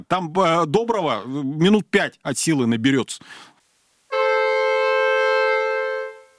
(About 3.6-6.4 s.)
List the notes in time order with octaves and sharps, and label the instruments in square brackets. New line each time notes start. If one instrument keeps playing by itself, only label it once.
[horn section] A4 C5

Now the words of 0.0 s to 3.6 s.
Там э, доброго э, минут пять от силы наберется.